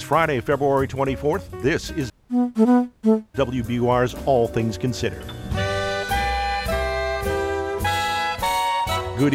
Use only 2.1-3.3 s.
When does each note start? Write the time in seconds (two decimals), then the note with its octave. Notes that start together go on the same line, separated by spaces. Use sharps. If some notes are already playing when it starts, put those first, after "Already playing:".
2.31 B3
2.56 A3
2.66 B3
3.04 A3